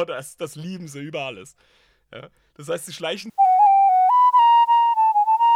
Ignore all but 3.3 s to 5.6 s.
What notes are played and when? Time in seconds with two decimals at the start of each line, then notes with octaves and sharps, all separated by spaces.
3.38 G5
3.45 F#5
3.59 G#5
3.67 G5
3.89 F#5
4.10 B5
4.33 B5
4.39 A#5
4.68 A#5
4.96 A5
5.14 G#5
5.26 A5
5.39 A#5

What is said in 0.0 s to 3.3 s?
das. Das lieben sie über alles. Ja. Das heißt, sie schleichen